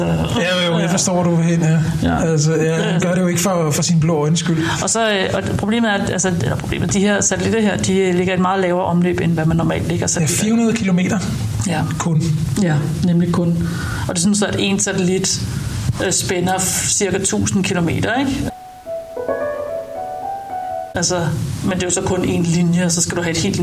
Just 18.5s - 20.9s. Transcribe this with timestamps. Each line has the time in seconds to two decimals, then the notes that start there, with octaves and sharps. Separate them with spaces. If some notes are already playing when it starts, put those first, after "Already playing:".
Already playing: F#5
18.86 E5
19.17 B4
19.28 C#5
19.40 D5
19.58 D5
19.67 E5
19.95 F#5
20.22 G5
20.50 F#5
20.68 E5